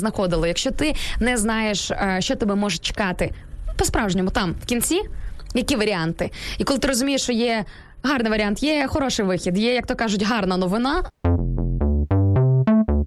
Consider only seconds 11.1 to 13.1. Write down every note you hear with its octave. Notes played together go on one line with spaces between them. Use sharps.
F2
F1
F1
D2
G2
C3
A3
D2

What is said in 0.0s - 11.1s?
знаходили. Якщо ти не знаєш, е, що тебе може чекати по-справжньому там в кінці, які варіанти? І коли ти розумієш, що є. Гарний варіант, є хороший вихід, є, як то кажуть, гарна новина